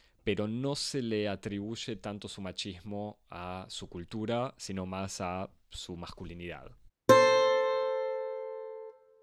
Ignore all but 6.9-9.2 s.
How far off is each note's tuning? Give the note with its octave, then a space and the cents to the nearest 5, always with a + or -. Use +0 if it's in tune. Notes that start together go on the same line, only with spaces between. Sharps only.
A4 +10 C5 +0